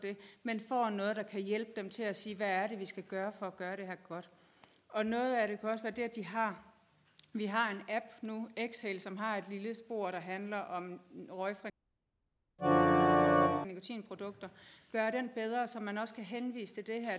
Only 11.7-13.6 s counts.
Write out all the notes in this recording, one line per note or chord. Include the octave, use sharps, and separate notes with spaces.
F#2 D3 F3 F#3 F#4 D5